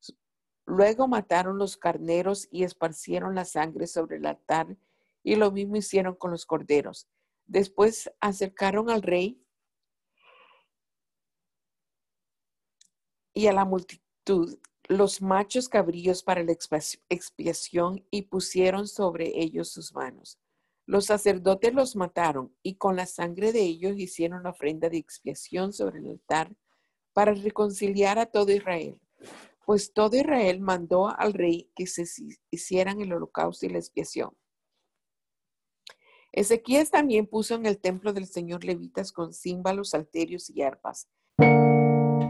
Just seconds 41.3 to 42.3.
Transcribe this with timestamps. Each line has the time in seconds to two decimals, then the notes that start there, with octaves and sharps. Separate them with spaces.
41.39 D3 A#3 A#4 C#7